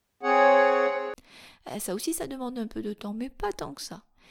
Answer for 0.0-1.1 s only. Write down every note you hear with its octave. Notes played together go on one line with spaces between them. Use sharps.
C4 G#4 C#5 F#5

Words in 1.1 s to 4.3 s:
Euh, ça aussi, ça demande un peu de temps, mais pas tant que ça.